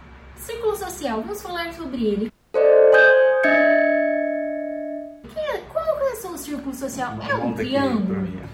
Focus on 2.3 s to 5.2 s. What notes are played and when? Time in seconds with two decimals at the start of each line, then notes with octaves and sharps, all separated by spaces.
2.54 A4 C5 D5 D#5
2.92 C5 G#5 D#6 G6 G#6
3.43 D4 D#5 E5 G#6 A6 C#7